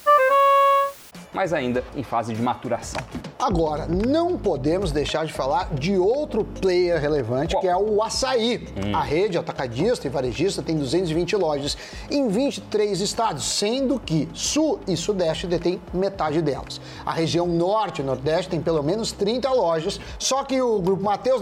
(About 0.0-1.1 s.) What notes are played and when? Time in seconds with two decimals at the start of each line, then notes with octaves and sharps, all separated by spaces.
0.07 D5
0.18 C5
0.30 C#5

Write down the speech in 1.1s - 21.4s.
mas ainda em fase de maturação. Agora, não podemos deixar de falar de outro player relevante, que é o Açaí. A rede atacadista e varejista tem 220 lojas em 23 estados, sendo que Sul e Sudeste detêm metade delas. A região Norte e Nordeste tem pelo menos 30 lojas, só que o Grupo Mateus,